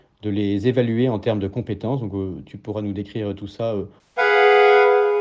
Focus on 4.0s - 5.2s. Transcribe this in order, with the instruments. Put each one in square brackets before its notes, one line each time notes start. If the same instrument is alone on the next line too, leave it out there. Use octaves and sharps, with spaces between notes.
[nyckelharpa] G#4 [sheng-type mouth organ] B4 F5 F#5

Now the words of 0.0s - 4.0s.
de les évaluer en termes de compétences. Donc, euh, tu pourras nous décrire tout ça euh,